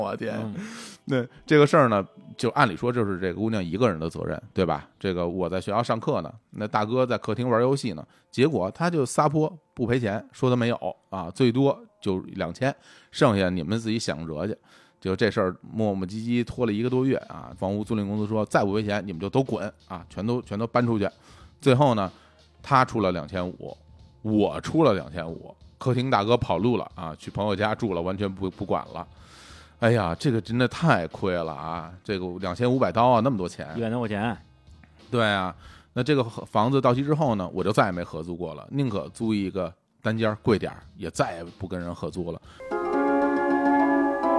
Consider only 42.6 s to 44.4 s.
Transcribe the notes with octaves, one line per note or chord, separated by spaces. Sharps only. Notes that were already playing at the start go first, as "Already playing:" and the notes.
Already playing: C5
F4 G#4
G4
C#4 F4
C#4
C#4
C#4
C#4 F4
C#4 F4
E4 G4
C4 E4